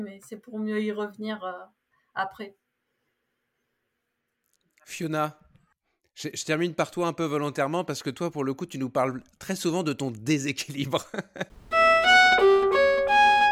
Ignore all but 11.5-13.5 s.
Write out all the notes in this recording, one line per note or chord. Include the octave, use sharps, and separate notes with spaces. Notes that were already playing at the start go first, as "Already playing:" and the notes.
E5
F#5
G4
C#5
G#5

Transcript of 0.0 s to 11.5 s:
mais c'est pour mieux y revenir euh, après. Fiona, je, je, termine par toi un peu volontairement parce que toi, pour le coup, tu nous parles très souvent de ton déséquilibre.